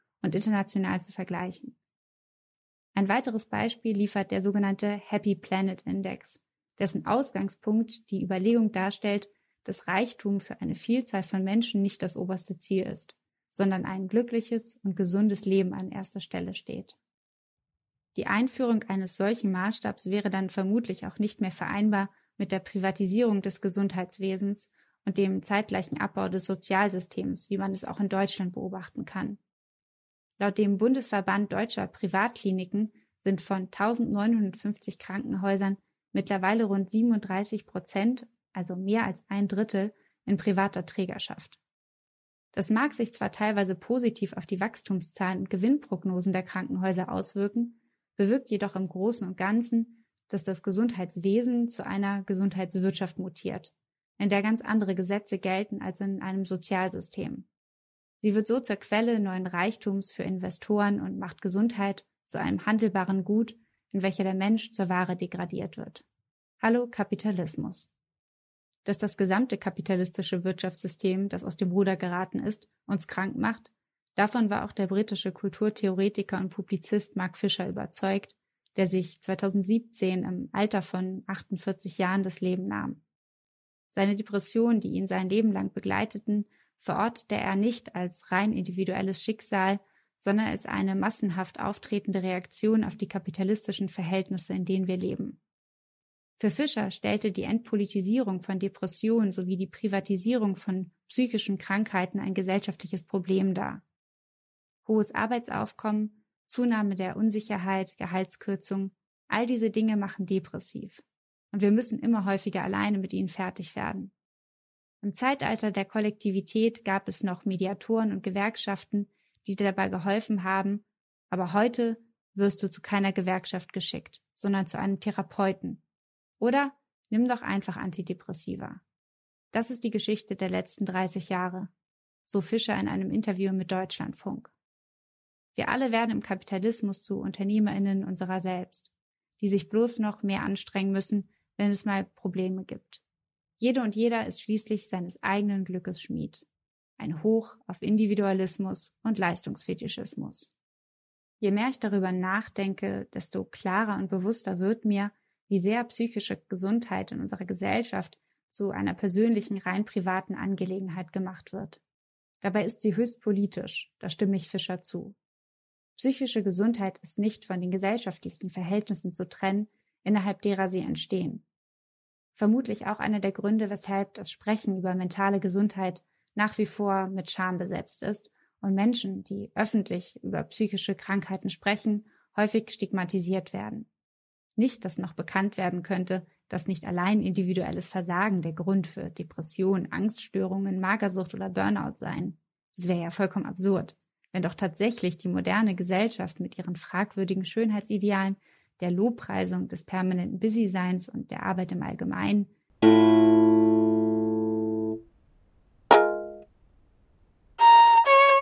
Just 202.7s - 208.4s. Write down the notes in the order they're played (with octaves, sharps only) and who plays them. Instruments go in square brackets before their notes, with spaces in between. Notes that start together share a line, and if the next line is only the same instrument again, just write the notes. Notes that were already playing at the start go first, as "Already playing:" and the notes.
[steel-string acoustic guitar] A2 A3 E4 F4
[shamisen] G#3 F4 A#4
[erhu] A#5
C#5